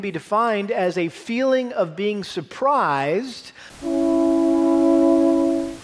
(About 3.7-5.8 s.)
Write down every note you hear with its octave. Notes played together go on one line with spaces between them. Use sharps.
C#4 E4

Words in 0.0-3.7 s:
be defined as a feeling of being surprised,